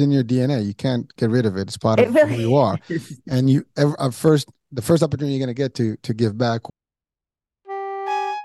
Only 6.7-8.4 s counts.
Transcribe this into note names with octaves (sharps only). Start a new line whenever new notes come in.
G4
G#5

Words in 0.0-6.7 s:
in your DNA. You can't get rid of it. It's part of really who you are. and you ever uh, first the first opportunity you're going to get to to give back